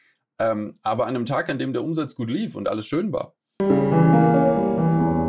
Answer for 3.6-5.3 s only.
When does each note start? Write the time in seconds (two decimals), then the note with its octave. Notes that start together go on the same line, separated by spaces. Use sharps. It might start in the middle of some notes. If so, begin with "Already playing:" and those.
Already playing: G3
3.70 C#3
3.92 E3
4.13 A#3
4.34 C#4
4.56 G3
4.78 E3
4.99 E2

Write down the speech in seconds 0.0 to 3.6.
Ähm, aber an einem Tag, an dem der Umsatz gut lief und alles schön war,